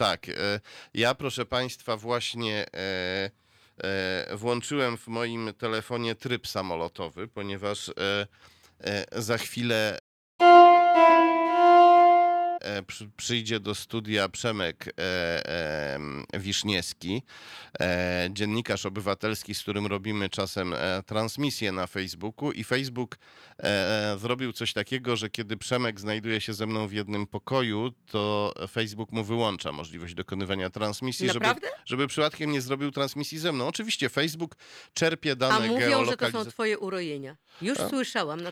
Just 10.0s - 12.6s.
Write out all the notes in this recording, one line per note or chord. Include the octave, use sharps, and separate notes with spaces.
F4
E4
F4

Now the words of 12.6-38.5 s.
e, przy, przyjdzie do studia Przemek e, e, Wiszniewski, e, dziennikarz obywatelski, z którym robimy czasem e, transmisję na Facebooku i Facebook e, zrobił coś takiego, że kiedy Przemek znajduje się ze mną w jednym pokoju, to Facebook mu wyłącza możliwość dokonywania transmisji, żeby, Naprawdę? żeby przypadkiem nie zrobił transmisji ze mną. Oczywiście Facebook czerpie dane A mówią, że to są twoje urojenia. Już słyszałam na